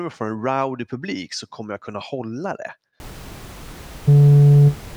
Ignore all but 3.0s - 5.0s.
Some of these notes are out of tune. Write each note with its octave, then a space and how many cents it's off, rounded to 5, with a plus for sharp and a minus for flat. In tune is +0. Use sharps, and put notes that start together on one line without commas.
D3 -35